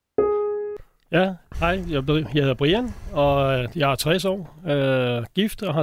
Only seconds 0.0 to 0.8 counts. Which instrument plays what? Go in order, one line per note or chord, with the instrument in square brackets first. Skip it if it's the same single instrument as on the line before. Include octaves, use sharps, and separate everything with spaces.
[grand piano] G#4